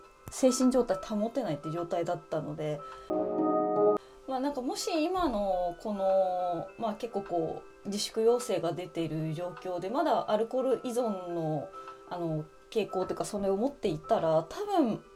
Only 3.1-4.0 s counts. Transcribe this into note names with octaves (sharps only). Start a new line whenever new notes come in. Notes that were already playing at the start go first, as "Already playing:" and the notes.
Already playing: F#3 A#3 D#4 F#4 G#4
D#4
G#3